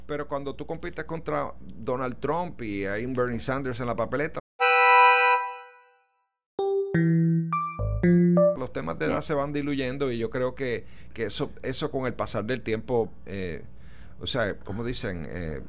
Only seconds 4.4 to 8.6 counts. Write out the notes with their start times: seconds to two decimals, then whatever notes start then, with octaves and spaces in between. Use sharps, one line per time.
4.61 B4 G5 B5 E6
6.59 G4
6.94 E3
7.53 D6
7.79 G#1
8.03 F3
8.37 D5